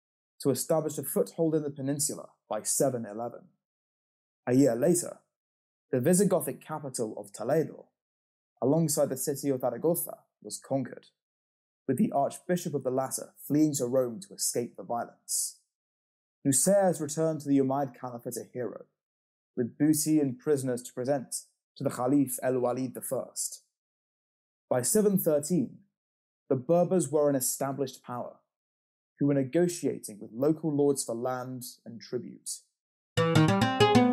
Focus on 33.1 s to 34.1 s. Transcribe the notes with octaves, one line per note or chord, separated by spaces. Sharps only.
E3
D#3
G3
C4
G#4
B3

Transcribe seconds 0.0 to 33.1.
to establish a foothold in the peninsula by 711. A year later, the Visigothic capital of Toledo, alongside the city of Zaragoza, was conquered, with the archbishop of the latter fleeing to Rome to escape the violence. Nusair's returned to the Umayyad Caliphate a hero, with booty and prisoners to present to the Caliph El Walid I. By 713, the Berbers were an established power who were negotiating with local lords for land and tribute.